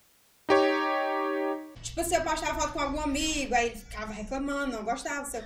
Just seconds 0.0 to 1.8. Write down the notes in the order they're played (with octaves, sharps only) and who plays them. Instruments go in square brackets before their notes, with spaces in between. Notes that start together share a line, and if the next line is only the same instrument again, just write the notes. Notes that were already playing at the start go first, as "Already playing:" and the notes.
[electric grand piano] D#4 G4 C#5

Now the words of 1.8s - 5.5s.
Tipo, se eu postava foto com algum amigo, aí ele ficava reclamando, não gostava, sei